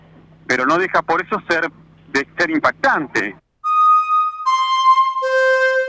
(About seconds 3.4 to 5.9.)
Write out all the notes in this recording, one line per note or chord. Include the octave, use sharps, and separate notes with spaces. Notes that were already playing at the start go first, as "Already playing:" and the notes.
D#6
C6
C5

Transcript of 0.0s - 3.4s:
pero no deja por eso ser ser impactante.